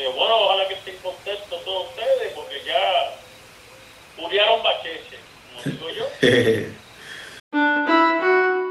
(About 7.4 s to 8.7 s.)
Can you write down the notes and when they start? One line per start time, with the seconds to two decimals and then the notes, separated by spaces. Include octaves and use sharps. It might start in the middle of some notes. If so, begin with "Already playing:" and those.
7.53 D4
7.87 E4
8.20 F#4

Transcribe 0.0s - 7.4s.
míos, bueno, ojalá que estén contentos todos ustedes, porque ya murieron bacheche, como digo yo.